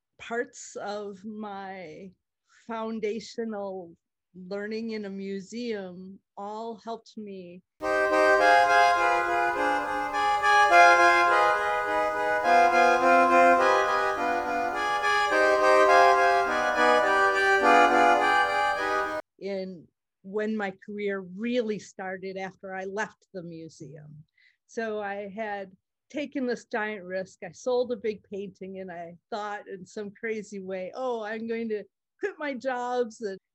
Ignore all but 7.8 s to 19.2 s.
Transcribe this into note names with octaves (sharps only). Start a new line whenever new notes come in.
D#4 G4 C5 G5
D#4 G4 C5 G5
G#4 C5 F5 G#5
G#4 C5 F5 G#5
F4 G#4 B4
F4 G#4 B4
D4 G#4 C5
D4 G#4 C5
G#4 D5 G#5
G#4 D5 G#5
F4 C5 F5 G#5
F4 C5 F5 G#5
G#4 B4 D#5
G#4 B4 D#5
D#4 G#4 B4
D#4 G#4 B4
B3 F4 C5 F5 G#5
B3 F4 C5 F5 G#5
C4 F4 C5
C4 F4 C5
G4 B4 D#5 G#5
G4 B4 D#5 G#5
B3 D4 F4
B3 D4 F4
G#4 D5 G#5
G#4 D5 G#5
D#4 G4 C5 G5
D#4 G4 C5 G5
G4 C5 F5 G#5
G4 C5 F5 G#5
B3 D#4 B4 D5 G#5
B3 D#4 B4 D5 G#5
G4 D5 G5
G4 D5 G5
B3 D4 F4 G#4 D5
B3 D4 F4 G#4 D5
G#4 D5 G5
G#4 D5 G5
D#4 G4 B4 D#5 G#5
D#4